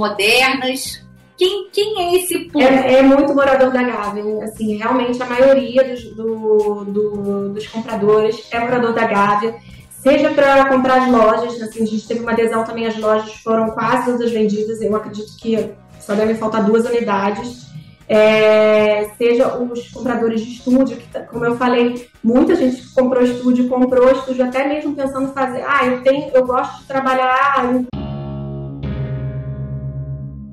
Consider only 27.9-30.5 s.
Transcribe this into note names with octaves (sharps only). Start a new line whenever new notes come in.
C#2
C#2 C3 G#3